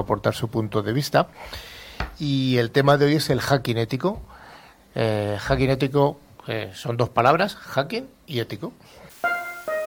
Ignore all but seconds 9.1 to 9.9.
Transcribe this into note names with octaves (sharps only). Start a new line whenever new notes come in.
F5
D#5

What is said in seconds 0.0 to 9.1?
aportar su punto de vista. Y el tema de hoy es el hacking ético. Eh, hacking ético eh, son dos palabras, hacking y ético.